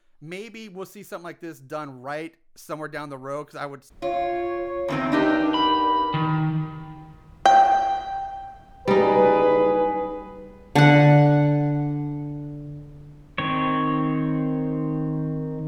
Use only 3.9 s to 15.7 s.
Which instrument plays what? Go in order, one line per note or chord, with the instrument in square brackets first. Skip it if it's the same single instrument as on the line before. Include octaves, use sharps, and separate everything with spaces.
[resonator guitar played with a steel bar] F4 [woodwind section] C#5
[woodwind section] C#5
[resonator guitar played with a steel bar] E2 D#3 C4 [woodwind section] C#5
[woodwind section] G2 A#4 [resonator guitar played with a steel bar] D4 D#4 G4
[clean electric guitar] B5
D#3
[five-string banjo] G5
[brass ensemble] F#1 G#4 B4 [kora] G3 D#4
[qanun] D3 F#5
[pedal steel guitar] D#3 C4 C#5